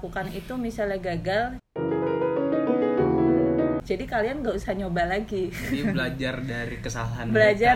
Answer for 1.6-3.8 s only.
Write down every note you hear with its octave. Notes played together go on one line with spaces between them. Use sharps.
F#2 C#3 E3 A#4
G#4
B4
A#4
B4
C#4
D#4
B3
G#4
D#2 C#3 E3 F#4
E4
B3
C#4
D#4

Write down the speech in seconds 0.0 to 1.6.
lakukan itu misalnya gagal